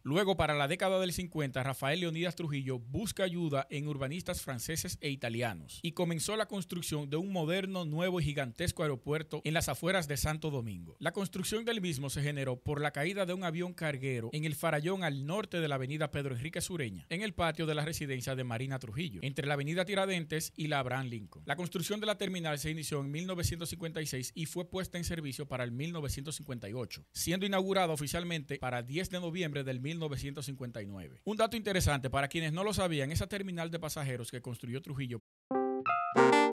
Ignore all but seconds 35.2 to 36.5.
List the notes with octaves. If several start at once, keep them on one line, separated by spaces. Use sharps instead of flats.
C4 G4
F5 D#6 E6
C3 A#3 G4 A#4
D4